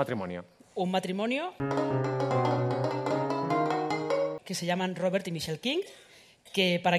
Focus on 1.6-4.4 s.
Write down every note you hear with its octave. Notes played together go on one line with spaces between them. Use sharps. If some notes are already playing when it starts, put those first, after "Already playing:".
Already playing: C#3
E4
D#4
C3
D4
C#4
B2 C4
D4
C#4
B2
C3 C#4
D#4
D4
D4
C#3 D#4
E4
E3
D#3 F4
G4
F#4
D#3 G#4
C#5